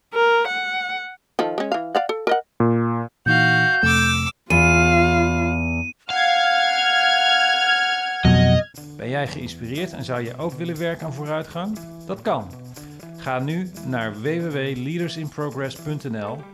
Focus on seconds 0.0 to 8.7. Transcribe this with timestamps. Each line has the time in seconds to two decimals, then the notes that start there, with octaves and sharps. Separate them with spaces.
0.14 A#4
0.48 F#5
1.39 D#3 F3 A4
1.58 G#3 C#4
1.72 E3 F5
1.95 D5 F5 F#5
2.09 A4
2.27 A#4 D#5 F#5
2.60 A#2
3.26 A#2 E3 D#4 F#4 F5 G6
3.83 F2 C3 A3 D6 E6
4.50 E2 F4 F5 D#7
6.10 F5 F#5 F6 G#6
8.25 F2 B2 F#3 D#5